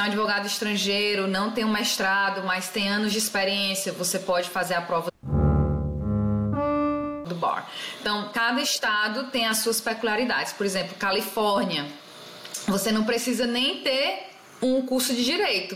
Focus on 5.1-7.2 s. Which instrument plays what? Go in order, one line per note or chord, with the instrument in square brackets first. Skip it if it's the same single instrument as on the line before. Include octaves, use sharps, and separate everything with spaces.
[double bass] F#1 D2
G#2
D4